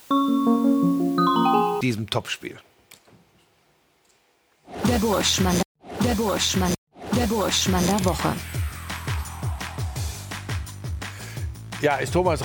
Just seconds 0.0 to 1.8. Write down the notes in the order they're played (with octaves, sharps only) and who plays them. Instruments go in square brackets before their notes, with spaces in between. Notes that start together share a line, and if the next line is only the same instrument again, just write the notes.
[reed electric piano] C#4 [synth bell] C#6
[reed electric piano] A#3
A#3
C#4
F3
F4
[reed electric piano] F3 [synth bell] D#6
[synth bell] C6
[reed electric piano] A#3 [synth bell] A#5
[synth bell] G5
[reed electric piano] G#4 [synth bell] G#5